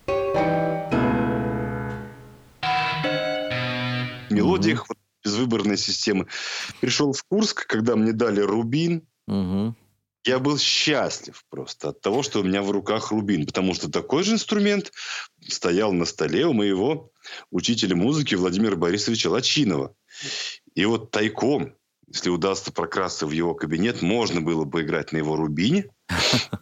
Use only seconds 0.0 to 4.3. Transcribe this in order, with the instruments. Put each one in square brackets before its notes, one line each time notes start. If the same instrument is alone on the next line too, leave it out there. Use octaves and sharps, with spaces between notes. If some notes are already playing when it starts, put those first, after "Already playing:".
[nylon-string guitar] G4 C#5 [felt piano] D#7
[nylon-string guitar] E3 G3 D#4 [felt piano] D5 G5 C#7
[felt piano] C#2 B2 D#7 [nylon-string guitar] A3 E4
[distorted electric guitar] D#3 E4 [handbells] F#5 B5
[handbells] D4 C5 D#5 [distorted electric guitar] F#5
[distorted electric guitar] B2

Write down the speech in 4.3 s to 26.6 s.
мелодиях. Угу. Вот безвыборной системы. Пришел в Курск, когда мне дали рубин. Угу. Я был счастлив просто от того, что у меня в руках рубин, потому что такой же инструмент стоял на столе у моего учителя музыки Владимира Борисовича Лачинова. И вот тайком, если удастся прокрасться в его кабинет, можно было бы играть на его рубине.